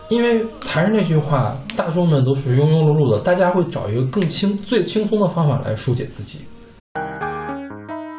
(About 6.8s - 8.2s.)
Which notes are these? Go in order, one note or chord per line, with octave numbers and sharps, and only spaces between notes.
C2 D#3 A#4 G5 G#5 F#6
D#2 G#4 G5 G#5 D6 G6
C#4
G#2
D#4 E5 B5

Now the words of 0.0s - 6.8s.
因为还是那句话，大众们都是庸庸碌碌的，大家会找一个更轻、最轻松的方法来疏解自己。